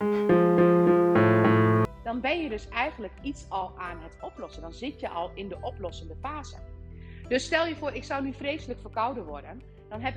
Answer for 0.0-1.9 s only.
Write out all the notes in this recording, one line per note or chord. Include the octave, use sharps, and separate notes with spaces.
G#3
F3
F3
F3
A2
A2